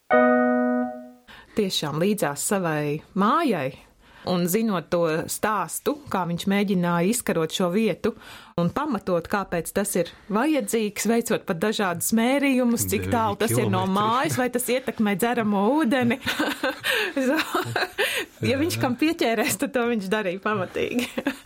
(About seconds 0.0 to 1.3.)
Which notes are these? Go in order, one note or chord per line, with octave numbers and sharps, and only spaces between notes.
B3 D#5 F#5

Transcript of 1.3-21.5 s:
tiešām līdzās savai mājai. Un zinot to stāstu, kā viņš mēģināja izkarot šo vietu un pamatot, kāpēc tas ir vajadzīgs, veicot pat dažādus mērījumus, cik tālu tas ir no kilometri. mājas, vai tas ietekmē dzeramo ūdeni. ja viņš kam pieķērēs, tad to viņš darīja pamatīgi